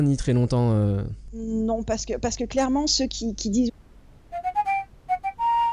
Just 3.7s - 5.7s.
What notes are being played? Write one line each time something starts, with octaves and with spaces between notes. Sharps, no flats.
F5
F#5
G#5
G5
F#5
G5
A#5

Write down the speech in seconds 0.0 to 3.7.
ni très longtemps. Euh. Non, parce que, parce que clairement, ceux qui, disent